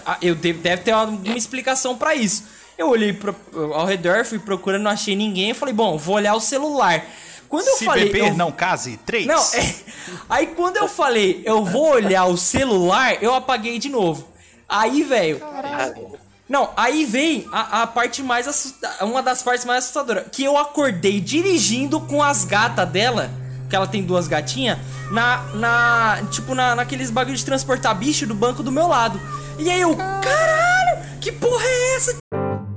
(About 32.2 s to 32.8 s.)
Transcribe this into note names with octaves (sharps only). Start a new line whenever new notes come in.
G2 D3 G3 C4
G#2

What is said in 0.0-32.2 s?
Eu devo, deve ter alguma explicação pra isso. Eu olhei pro, ao redor, fui procurando, não achei ninguém. Falei, bom, vou olhar o celular. Quando eu Se falei. beber, eu- não case. Três. não, é. Aí quando eu falei, eu vou olhar o celular, eu apaguei de novo. Aí, velho. Não, aí vem a, a parte mais assustada. Uma das partes mais assustadoras. Que eu acordei dirigindo com as gatas dela. Que ela tem duas gatinhas. Na. na tipo, na, naqueles bagulho de transportar bicho do banco do meu lado. E aí eu. Caralho! Que porra é essa?